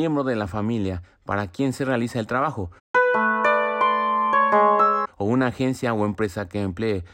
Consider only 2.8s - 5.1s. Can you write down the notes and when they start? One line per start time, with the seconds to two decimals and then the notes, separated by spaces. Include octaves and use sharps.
2.94 B4
3.14 A3
3.44 D5
3.81 C6
4.33 C#5
4.52 G#3
4.79 E6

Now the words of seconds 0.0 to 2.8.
miembro de la familia para quien se realiza el trabajo